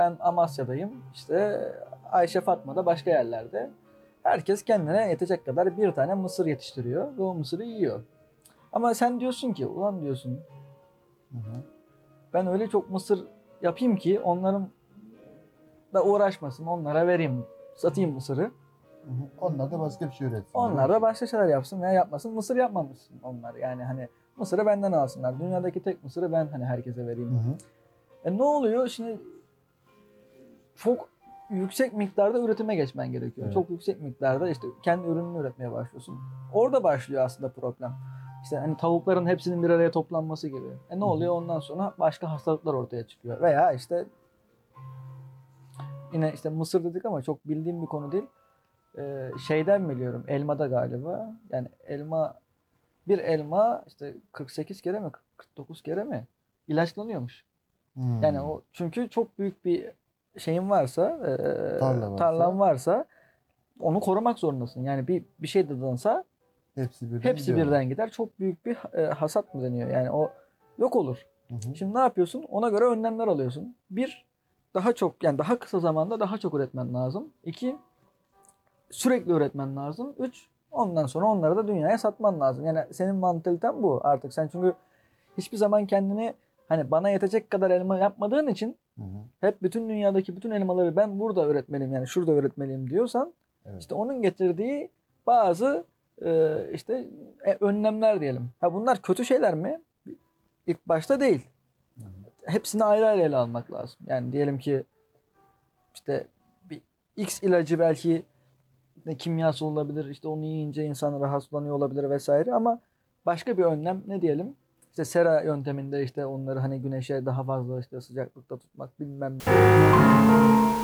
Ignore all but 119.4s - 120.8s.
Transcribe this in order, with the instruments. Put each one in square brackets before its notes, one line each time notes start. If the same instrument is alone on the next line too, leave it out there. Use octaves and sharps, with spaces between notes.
[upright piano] G#1 F#3 [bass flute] A#4
[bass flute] D#3
[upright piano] C#3 C6 [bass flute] A3
[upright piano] A#4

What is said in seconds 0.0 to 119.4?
ben Amasya'dayım. İşte Ayşe Fatma da başka yerlerde. Herkes kendine yetecek kadar bir tane mısır yetiştiriyor ve o mısırı yiyor. Ama sen diyorsun ki, ulan diyorsun Hı hı. ben öyle çok mısır yapayım ki onların da uğraşmasın, onlara vereyim, satayım mısırı. Hı hı. Onlar da başka bir şey üretsin. Onlar da başka şeyler yapsın veya yapmasın. Mısır yapmamışsın onlar. Yani hani mısırı benden alsınlar. Dünyadaki tek mısırı ben hani herkese Hı vereyim. hı. E ne oluyor? Şimdi çok yüksek miktarda üretime geçmen gerekiyor. Evet. Çok yüksek miktarda işte kendi ürününü üretmeye başlıyorsun. Orada başlıyor aslında problem. İşte hani tavukların hepsinin bir araya toplanması gibi. E ne Hı hı. oluyor ondan sonra başka hastalıklar ortaya çıkıyor. Veya işte yine işte mısır dedik ama çok bildiğim bir konu değil. Ee, şeyden biliyorum elmada galiba. Yani elma bir elma işte 48 kere mi 49 kere mi ilaçlanıyormuş. Hmm. Yani o çünkü çok büyük bir şeyin varsa, e, Tarla varsa. tarlan varsa onu korumak zorundasın. Yani bir bir şey dadansa hepsi birden hepsi gidiyor. birden gider. Çok büyük bir e, hasat mı deniyor? Yani o yok olur. Hı hı. Şimdi ne yapıyorsun? Ona göre önlemler alıyorsun. Bir, daha çok yani daha kısa zamanda daha çok üretmen lazım. İki, sürekli üretmen lazım. Üç, ondan sonra onları da dünyaya satman lazım. Yani senin mantaliten bu artık. Sen çünkü hiçbir zaman kendini hani bana yetecek kadar elma yapmadığın için Hı hı. hep bütün dünyadaki bütün elmaları ben burada üretmeliyim yani şurada üretmeliyim diyorsan Evet. işte onun getirdiği bazı e, işte e, önlemler diyelim. Ha bunlar kötü şeyler mi? İlk başta değil. Hı hı. Hepsini ayrı ayrı ele almak lazım. Yani diyelim ki işte bir X ilacı belki ne kimyası olabilir. işte onu yiyince insan rahatsızlanıyor olabilir vesaire ama başka bir önlem ne diyelim? İşte sera yönteminde işte onları hani güneşe daha fazla işte sıcaklıkta tutmak bilmem